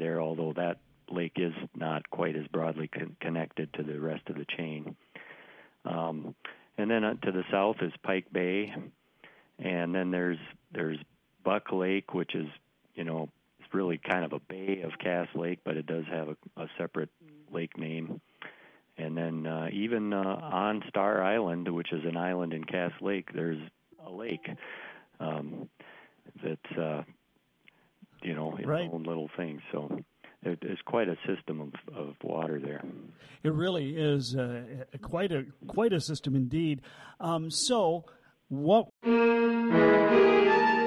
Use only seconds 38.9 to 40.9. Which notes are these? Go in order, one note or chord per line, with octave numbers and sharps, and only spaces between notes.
A#3
E3 G#3
A#3 G4 G#4
A#4 A5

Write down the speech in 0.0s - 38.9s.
there, although that lake is not quite as broadly con- connected to the rest of the chain. Um, and then uh, to the south is Pike Bay, and then there's there's Buck Lake, which is you know it's really kind of a bay of Cass Lake, but it does have a, a separate lake name. And then uh, even uh, on Star Island, which is an island in Cass Lake, there's a lake um, that's uh, you know its right. own little thing. So it is quite a system of, of water there. It really is uh, quite a quite a system indeed. Um, so, what